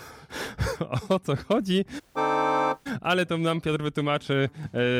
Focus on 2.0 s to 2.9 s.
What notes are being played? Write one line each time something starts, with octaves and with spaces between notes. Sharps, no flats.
D3 C4 D#4 A4 C5 D6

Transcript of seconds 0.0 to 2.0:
o co chodzi,